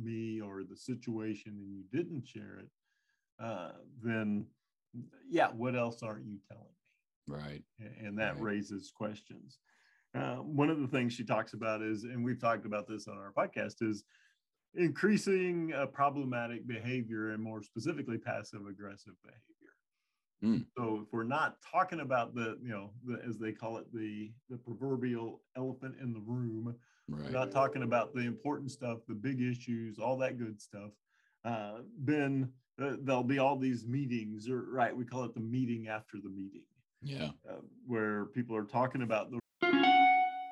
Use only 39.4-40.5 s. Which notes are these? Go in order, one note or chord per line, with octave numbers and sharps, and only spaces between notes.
F4
C#4
F#5